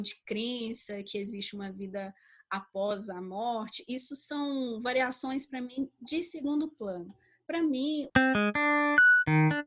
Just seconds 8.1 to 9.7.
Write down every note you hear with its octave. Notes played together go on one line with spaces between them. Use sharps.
C4
G#3
D4
F#6
D#3
D4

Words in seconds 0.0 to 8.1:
de crença que existe uma vida após a morte, isso são variações para mim de segundo plano. Para mim,